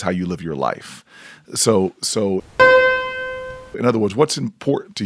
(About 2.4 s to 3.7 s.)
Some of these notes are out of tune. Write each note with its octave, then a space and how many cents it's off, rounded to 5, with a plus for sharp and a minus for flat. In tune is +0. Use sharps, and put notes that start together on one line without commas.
C5 -30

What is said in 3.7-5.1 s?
in other words, what's important to